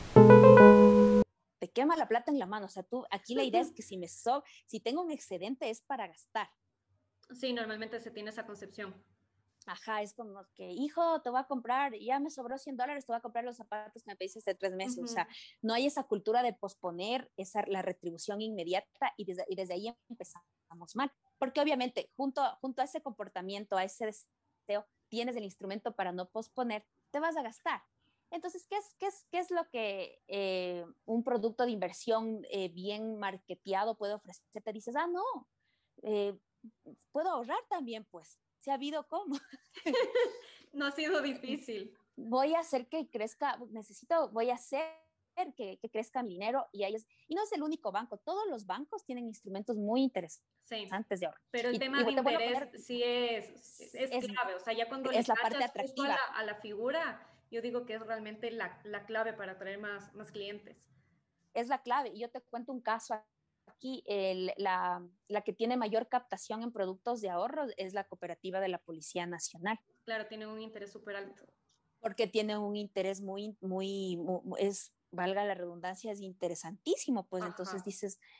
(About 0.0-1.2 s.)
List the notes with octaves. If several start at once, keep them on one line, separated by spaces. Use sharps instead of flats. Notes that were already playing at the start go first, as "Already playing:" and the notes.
B2 G#3 A4
B4
C5
G#3 B4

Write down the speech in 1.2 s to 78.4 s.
te quema la plata en la mano. O sea, tú, aquí la idea es que si me so, si tengo un excedente es para gastar. Sí, normalmente se tiene esa concepción. Ajá, es como que, hijo, te voy a comprar, ya me sobró 100 dólares, te voy a comprar los zapatos que me pediste hace tres meses. O sea, no hay esa cultura de posponer esa, la retribución inmediata y desde, y desde ahí empezamos mal. Porque obviamente, junto, junto a ese comportamiento, a ese deseo, tienes el instrumento para no posponer, te vas a gastar. Entonces, ¿qué es, qué es, qué es lo que eh, un producto de inversión eh, bien marketeado puede ofrecer? Te dices, ah, no, eh, puedo ahorrar también, pues, si ha habido cómo. no ha sido difícil. Voy a hacer que crezca, necesito, voy a hacer que, que crezca mi dinero y, ellos, y no es el único banco, todos los bancos tienen instrumentos muy interesantes de ahorro. Pero el tema de interés sí es, es, clave, o sea, ya cuando es la parte atractiva. A la, figura, yo digo que es realmente la, la clave para atraer más, más clientes. Es la clave, y yo te cuento un caso aquí, el, la, la, que tiene mayor captación en productos de ahorro es la cooperativa de la Policía Nacional. Claro, tiene un interés súper alto. Porque tiene un interés muy, muy, muy, es valga la redundancia, es interesantísimo, pues entonces dices,